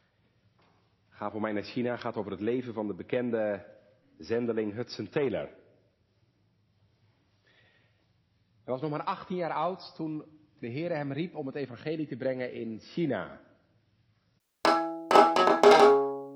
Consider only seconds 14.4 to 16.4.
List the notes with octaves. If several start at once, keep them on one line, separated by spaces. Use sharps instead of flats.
E3
F#3
E3
F#3
E3
C#3
D#3
C#3